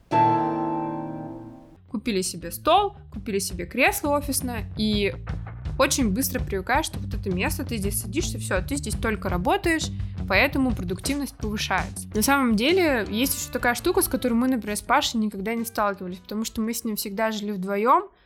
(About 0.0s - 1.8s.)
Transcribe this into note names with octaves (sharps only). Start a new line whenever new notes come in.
A#2 D#3 C4 E4 A4 A5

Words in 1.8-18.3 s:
купили себе стол, купили себе кресло офисное, и очень быстро привыкаешь, что вот это место, ты здесь садишься, все, ты здесь только работаешь, поэтому продуктивность повышается. На самом деле, есть еще такая штука, с которой мы, например, с Пашей никогда не сталкивались, потому что мы с ним всегда жили вдвоем,